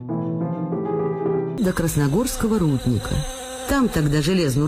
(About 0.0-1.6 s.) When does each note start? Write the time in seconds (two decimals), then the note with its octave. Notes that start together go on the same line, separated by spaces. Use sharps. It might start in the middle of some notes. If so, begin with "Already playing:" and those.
Already playing: B2
0.08 A2 E3 E4
0.25 E3
0.40 C3 F3 F4
0.56 D#3
0.72 A2 G4
0.85 E3 G#4
0.99 C3 G4
1.12 G#4
1.20 E3
1.25 G3 G4
1.35 C3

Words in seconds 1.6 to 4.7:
до Красногорского рудника. Там тогда железную